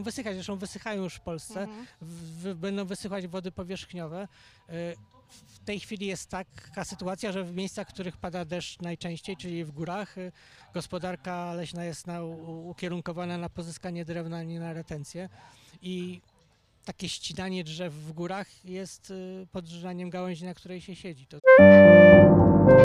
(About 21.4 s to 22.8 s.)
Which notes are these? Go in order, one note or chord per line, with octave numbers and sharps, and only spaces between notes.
C5
G2 D5
F3
G#1
G#1
C3 C5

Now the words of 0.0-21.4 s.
wysychać, zresztą wysychają już w Polsce, Mhm. w, będą wysychać wody powierzchniowe. Y, W tej chwili jest taka sytuacja, że w miejscach, w których pada deszcz najczęściej, czyli w górach, y, gospodarka leśna jest na, u- ukierunkowana na pozyskanie drewna, nie na retencję. I takie ścinanie drzew w górach jest y, podrzynaniem gałęzi, na której się siedzi. To